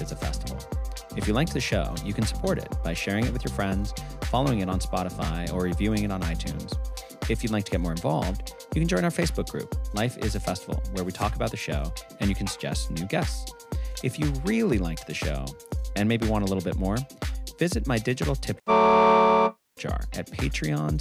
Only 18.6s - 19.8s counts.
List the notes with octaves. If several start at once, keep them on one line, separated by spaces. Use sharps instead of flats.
F#3 A3 D6